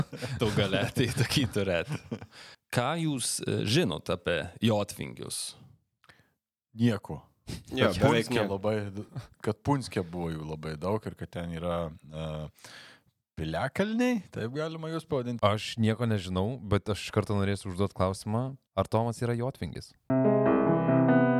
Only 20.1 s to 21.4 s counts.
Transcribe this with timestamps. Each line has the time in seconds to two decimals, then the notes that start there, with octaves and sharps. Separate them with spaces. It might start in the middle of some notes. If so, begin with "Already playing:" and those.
Already playing: C3
20.24 G#3
20.46 C2
20.67 E3
20.88 C3
21.08 B3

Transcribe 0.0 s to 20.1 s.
tu galėtai tokį turėti. Ką jūs e, žinot apie Jotvingius? Nieko. Jo, Kad beveik Punske nieko. labai, kad Punske buvo jų labai daug ir kad ten yra uh, piliakalniai, taip galima juos pavadinti. Aš nieko nežinau, bet aš iš karto norėsiu užduoti klausimą, ar Tomas yra Jotvingis?